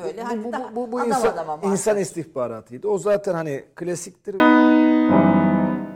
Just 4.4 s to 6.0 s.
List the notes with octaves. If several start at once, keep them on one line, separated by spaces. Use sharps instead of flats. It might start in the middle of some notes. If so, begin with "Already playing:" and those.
Already playing: B3 D#4
F#1 F#2 E3 G3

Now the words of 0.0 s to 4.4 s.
Hani böyle bu, hani bu, daha bu, bu adam insan, adama insan istihbaratıydı. O zaten hani klasiktir